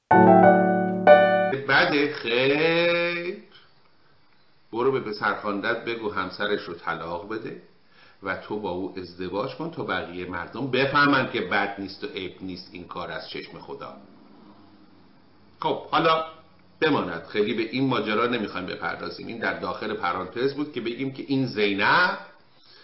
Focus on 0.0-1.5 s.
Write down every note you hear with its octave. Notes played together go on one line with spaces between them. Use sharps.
A2 F#3 A3 F#5 A5
E5 G5
D5 F#5
D5 F#5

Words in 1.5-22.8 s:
بده خیر. برو به پسر بگو همسرش رو طلاق بده و تو با او ازدواج کن تا بقیه مردم بفهمن که بد نیست و عیب نیست این کار از چشم خدا. خب حالا بماند. خیلی به این ماجرا نمی‌خوایم بپردازیم. این در داخل پرانتز بود که بگیم که این زینب